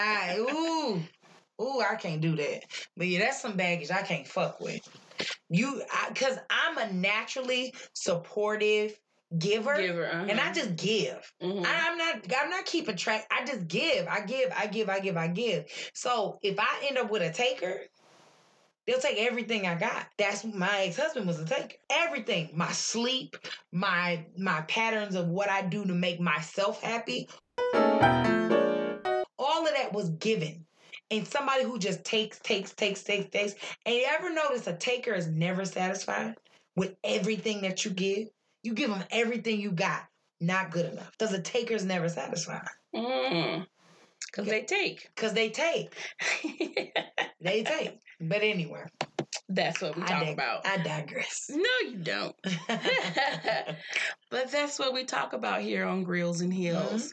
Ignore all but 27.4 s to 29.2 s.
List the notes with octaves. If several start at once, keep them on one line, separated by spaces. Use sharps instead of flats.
B4
A3 A#3 C#4 D#4 G#4 A4
E1 B3 E4 E5 G5 G6
F3 A3
F3 G#3 A#3 D4 C#5
F#4 D#5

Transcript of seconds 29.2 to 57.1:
All of that was given. And somebody who just takes, takes, takes, takes, takes. And you ever notice a taker is never satisfied with everything that you give? You give them everything you got. Not good enough. Because a taker's never satisfied. Mm. Cause they take. Because they take. They take. But anyway, That's what we talk dig- about. I digress. no, you don't. but that's what we talk about here on Grillz and Heels.